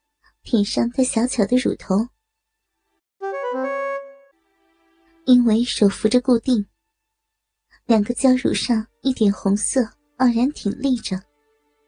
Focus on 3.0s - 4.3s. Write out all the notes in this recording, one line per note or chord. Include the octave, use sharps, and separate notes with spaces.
G4
C#5
B4
C4
C#5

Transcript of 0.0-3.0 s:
舔上他小巧的乳头。